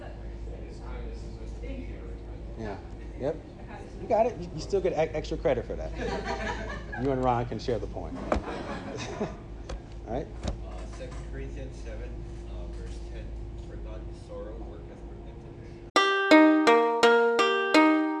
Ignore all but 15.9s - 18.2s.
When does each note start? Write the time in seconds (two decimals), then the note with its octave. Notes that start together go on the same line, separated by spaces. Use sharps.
15.96 G4
16.31 D#4
16.67 A#3
17.03 A#3
17.39 G4
17.74 D#4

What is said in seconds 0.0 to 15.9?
that verse? His kindness is Thank you. Yeah. Yep. I had it. You got it. You- You still get extra credit for that. you and Ron can share the point. All right. Uh, Second Corinthians seven, uh, verse ten, for God the sorrow worketh repentance.